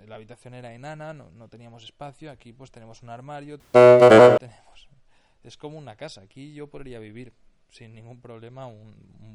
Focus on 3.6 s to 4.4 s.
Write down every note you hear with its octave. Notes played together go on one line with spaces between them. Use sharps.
B2
B2
A2
B2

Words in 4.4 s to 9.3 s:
tenemos... Es como una casa. Aquí yo podría vivir sin ningún problema un,